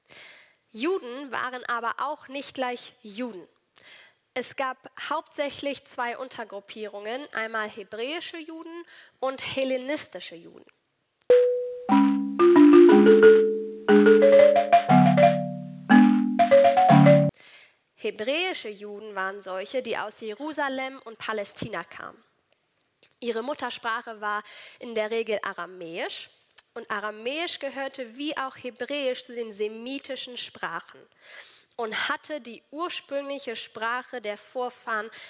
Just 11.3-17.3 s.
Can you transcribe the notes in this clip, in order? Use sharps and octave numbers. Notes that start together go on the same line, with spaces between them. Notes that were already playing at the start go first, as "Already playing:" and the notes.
Already playing: B4
G#3 C#4
F4
D4
F4
G#3 C#4 G#4
A4
A4
G#3 D4 G#4
A4
C#5
C#5
D5
F5
F5
D3 F#3 B3 F#5
F5
D5
F5
G#3 B3 D4
F5
C#5
F5
F#5
D3 F#3 A3 C#4 F5
D5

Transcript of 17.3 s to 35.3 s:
Hebräische Juden waren solche, die aus Jerusalem und Palästina kamen. Ihre Muttersprache war in der Regel Aramäisch und Aramäisch gehörte wie auch Hebräisch zu den semitischen Sprachen und hatte die ursprüngliche Sprache der Vorfahren